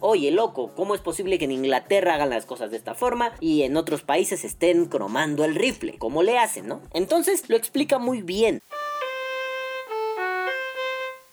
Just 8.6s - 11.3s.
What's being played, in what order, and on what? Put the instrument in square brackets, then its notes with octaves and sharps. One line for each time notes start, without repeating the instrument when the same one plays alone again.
[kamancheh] D5
C5
A4
F#4
C5
C5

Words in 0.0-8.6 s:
Oye, loco, ¿cómo es posible que en Inglaterra hagan las cosas de esta forma y en otros países estén cromando el rifle? ¿Cómo le hacen, no? Entonces lo explica muy bien.